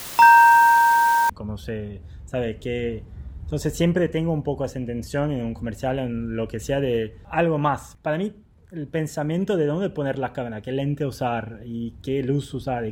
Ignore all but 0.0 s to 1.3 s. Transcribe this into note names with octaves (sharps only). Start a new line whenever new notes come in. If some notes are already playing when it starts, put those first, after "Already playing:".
A#5 G6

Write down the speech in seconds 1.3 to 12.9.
Como se, ¿sabe? Que entonces siempre tengo un poco esa intención en un comercial, en lo que sea de algo más. Para mí el pensamiento de dónde poner la cámara, qué lente usar y qué luz usar y